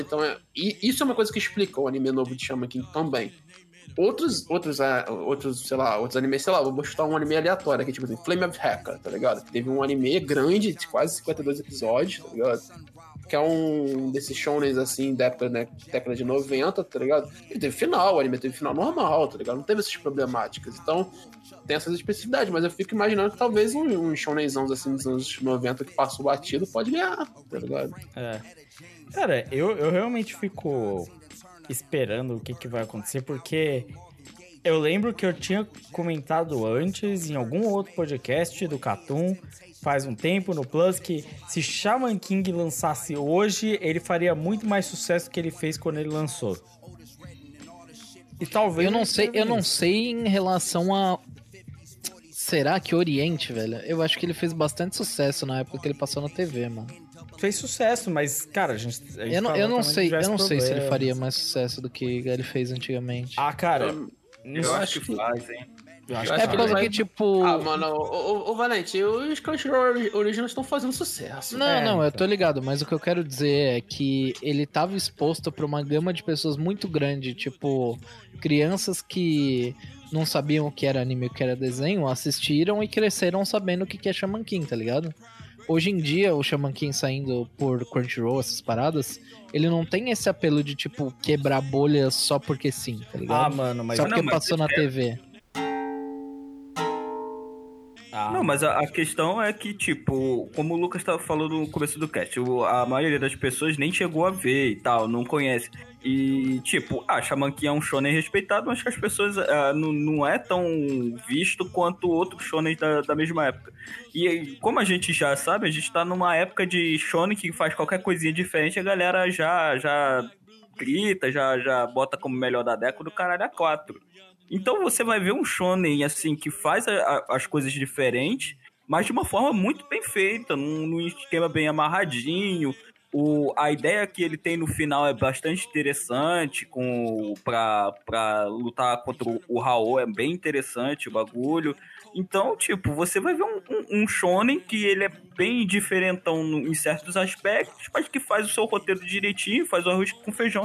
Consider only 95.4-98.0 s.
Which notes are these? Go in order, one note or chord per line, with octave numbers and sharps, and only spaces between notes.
C#4 A4 F5 G5 A#5
C4 D#4 A4 A#4 G#5 B5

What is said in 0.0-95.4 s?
Então, é, e isso é uma coisa que explica o anime novo de Shaman King também. Outros, outros, ah, outros, sei lá, outros animes, sei lá, vou chutar um anime aleatório aqui, tipo assim, Flame of Hacker, tá ligado? Teve um anime grande, de quase 52 episódios, tá ligado? Que é um desses shonens, assim, da época, né, década de 90, tá ligado? E teve final, o anime teve final normal, tá ligado? Não teve essas problemáticas. Então, tem essas especificidades, mas eu fico imaginando que talvez um, um shonenzão, assim, dos anos 90 que passou batido pode ganhar, tá ligado? É. Cara, eu, eu realmente fico esperando o que, que vai acontecer, porque eu lembro que eu tinha comentado antes, em algum outro podcast do Catum, faz um tempo no Plus, que se Shaman King lançasse hoje, ele faria muito mais sucesso que ele fez quando ele lançou. E talvez. Eu não sei, eu não sei em relação a. Será que Oriente, velho? Eu acho que ele fez bastante sucesso na época que ele passou na TV, mano. Fez sucesso, mas, cara, a gente. a gente Eu não, eu não sei, eu não sei se ele problemas. faria mais sucesso do que ele fez antigamente. Ah, cara. Eu acho que faz, hein? Eu acho é que por causa que, tipo. Ah, mano, ô, ô, ô, Valente, os Crunchyroll Ori- Originals estão fazendo sucesso. Não, É, não, eu então. tô ligado, mas o que eu quero dizer é que ele tava exposto pra uma gama de pessoas muito grande, tipo, crianças que não sabiam o que era anime e o que era desenho, assistiram e cresceram sabendo o que é Shaman King, tá ligado? Hoje em dia, o Shaman King saindo por Crunchyroll, essas paradas, ele não tem esse apelo de, tipo, quebrar bolhas só porque sim, tá Ah, ligado? mano, mas. só não, porque mas passou na é- TV.